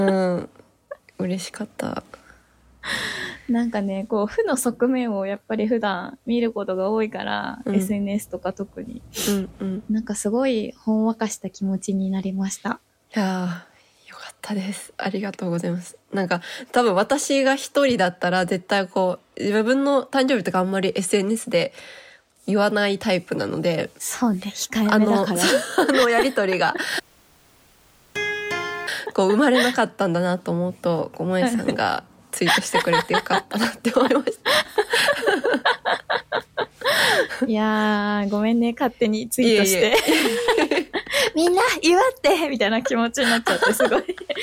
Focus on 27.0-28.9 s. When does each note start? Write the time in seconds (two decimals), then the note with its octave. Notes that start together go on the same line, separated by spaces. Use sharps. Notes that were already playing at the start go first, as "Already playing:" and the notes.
28.15 G#4
28.51 F4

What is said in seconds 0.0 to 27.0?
うん。嬉しかった。なんかね、こう、負の側面をやっぱり普段見ることが多いから、うん SNS とか特に。うんうん。いなんかすごいほんわかした気持ちになりました。やー、よかったです。ありがとうございます。なんか、多分私が一人だったら絶対こう、自分の誕生日とかあんまり SNS で 言わないタイプなので、そうね、控あの、えめだから。あのやりとりが、